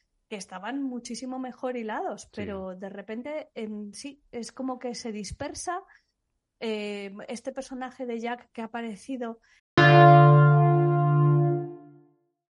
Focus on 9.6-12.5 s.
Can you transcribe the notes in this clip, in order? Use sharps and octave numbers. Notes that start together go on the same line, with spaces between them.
D3 F4